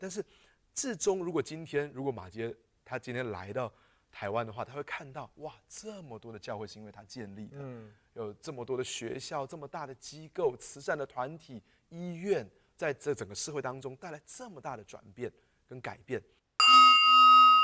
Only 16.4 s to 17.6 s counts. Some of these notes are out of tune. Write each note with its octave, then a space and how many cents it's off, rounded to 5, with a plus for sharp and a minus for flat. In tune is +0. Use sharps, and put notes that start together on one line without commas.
D#6 +25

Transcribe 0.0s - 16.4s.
但是至终，如果今天如果马杰他今天来到台湾的话，他会看到哇，这么多的教会是因为他建立的，嗯，有这么多的学校，这么大的机构、慈善的团体、医院。在这整个社会当中带来这么大的转变跟改变，